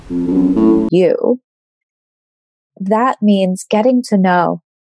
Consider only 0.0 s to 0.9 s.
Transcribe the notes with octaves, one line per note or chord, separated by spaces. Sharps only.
F2
F2
F#2
A2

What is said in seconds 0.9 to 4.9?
you, that means getting to know